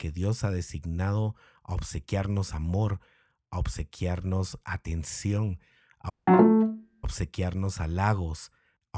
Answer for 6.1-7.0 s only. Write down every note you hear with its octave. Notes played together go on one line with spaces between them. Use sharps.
F#3
F4
A3